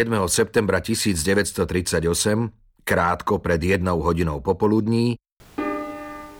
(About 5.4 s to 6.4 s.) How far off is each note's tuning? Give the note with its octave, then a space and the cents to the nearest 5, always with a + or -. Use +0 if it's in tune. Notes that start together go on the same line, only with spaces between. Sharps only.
D4 +25 G#4 -45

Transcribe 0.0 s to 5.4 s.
septembra 1938, krátko pred jednou hodinou popoludní,